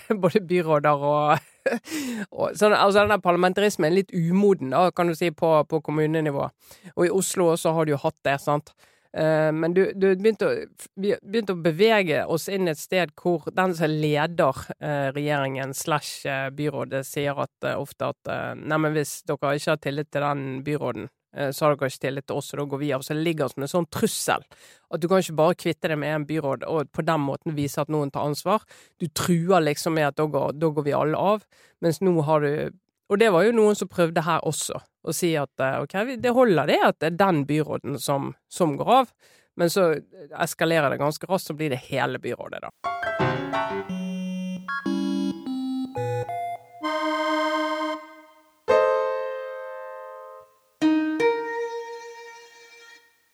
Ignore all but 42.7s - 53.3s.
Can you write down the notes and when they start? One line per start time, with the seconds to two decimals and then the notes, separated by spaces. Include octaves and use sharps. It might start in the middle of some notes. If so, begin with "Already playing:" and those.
42.84 F5 C#6
43.03 E5 G6
43.19 C2 B2 D#3 C5
43.36 C#4
43.53 E5 G5 A5 A#5 C#6 F#6
43.70 G2
43.89 F#3
44.68 C#6 F6 G#6
44.86 G3 C#4 E4
45.46 C4
45.95 A#2 B4 G#5
46.29 F5
46.83 D#4 C6
48.68 A4 C5 D#5
50.82 D#4
51.20 A#4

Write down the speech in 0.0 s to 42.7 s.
både byråder og, og sånn, Altså den der parlamentarismen er litt umoden, da, kan du si, på, på kommunenivå. Og i Oslo også har du jo hatt det, sant. Eh, men du, du begynte å, begynte å bevege oss inn et sted hvor den som leder eh, regjeringen slash eh, byrådet, sier at ofte at Neimen, hvis dere ikke har tillit til den byråden, så har dere ikke tillit til oss, og da går vi av. Så det ligger som en sånn trussel. At du kan ikke bare kvitte deg med en byråd og på den måten vise at noen tar ansvar. Du truer liksom med at da går, da går vi alle av, mens nå har du Og det var jo noen som prøvde her også, å si at eh, ok, det holder det at det er den byråden som, som går av. Men så eskalerer det ganske raskt, så blir det hele byrådet, da.